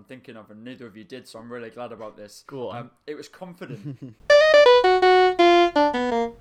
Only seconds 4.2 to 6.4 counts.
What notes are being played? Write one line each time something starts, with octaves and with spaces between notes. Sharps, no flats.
D5
D#5
D5
B4
F#4
F#4
F4
D4
B3
A#3